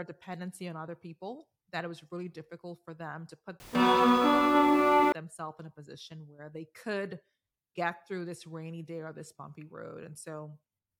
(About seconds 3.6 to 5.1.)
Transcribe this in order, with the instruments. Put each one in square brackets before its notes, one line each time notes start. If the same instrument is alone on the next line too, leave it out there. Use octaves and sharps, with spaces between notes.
[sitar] F#3 [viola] B3
[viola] D4
D4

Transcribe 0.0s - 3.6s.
dependency on other people that it was really difficult for them to put